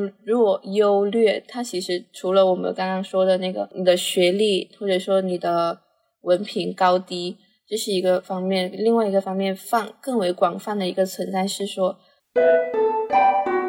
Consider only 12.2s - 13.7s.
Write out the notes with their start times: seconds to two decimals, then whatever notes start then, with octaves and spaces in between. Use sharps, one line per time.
12.36 B4 E5
12.74 A4
13.10 D5 G5 B5
13.46 F#4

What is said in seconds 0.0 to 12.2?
弱优劣，它其实除了我们刚刚说的那个你的学历，或者说你的。文凭高低，这是一个方面；另外一个方面，放更为广泛的一个存在是说，